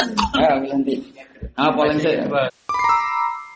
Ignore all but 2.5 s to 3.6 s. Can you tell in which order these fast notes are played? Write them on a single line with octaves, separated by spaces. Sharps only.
D6 B5 C7 A#5 E6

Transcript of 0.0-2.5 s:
Ayo nanti. Paling sih.